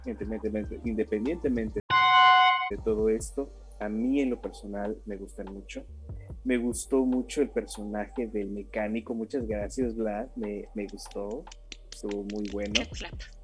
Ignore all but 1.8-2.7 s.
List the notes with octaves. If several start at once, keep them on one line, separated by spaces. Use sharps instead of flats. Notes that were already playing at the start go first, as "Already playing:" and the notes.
F#5 C6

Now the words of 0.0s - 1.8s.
independientemente, independientemente